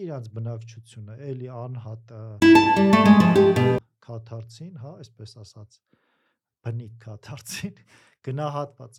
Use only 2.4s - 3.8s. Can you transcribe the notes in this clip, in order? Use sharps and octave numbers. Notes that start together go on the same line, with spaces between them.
E4
A5
G3
A3
G#3
F3
G4
B2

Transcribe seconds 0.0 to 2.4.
իրանց բնակչությունը էլի անհատ